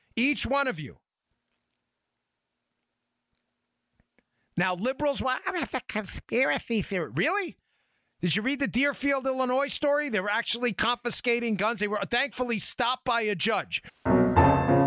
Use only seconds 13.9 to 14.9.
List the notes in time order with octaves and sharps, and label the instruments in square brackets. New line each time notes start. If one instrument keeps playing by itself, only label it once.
[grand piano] C2 B2 F#3
F1 F2 C#3 F3 A5
C#3 F3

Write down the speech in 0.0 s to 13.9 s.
each one of you. Now, liberals, well, that's a conspiracy theory. Really? Did you read the Deerfield, Illinois story? They were actually confiscating guns. They were thankfully stopped by a judge.